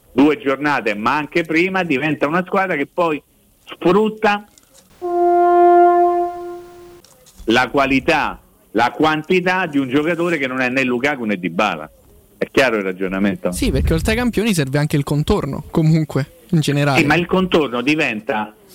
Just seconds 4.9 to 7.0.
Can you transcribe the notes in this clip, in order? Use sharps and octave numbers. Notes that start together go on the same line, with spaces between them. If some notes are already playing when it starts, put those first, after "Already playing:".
F4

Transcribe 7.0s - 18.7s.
la qualità, la quantità di un giocatore che non è né Lukaku né Dybala. È chiaro il ragionamento? Sì, perché oltre ai campioni serve anche il contorno, comunque, in generale. Sì, ma il contorno diventa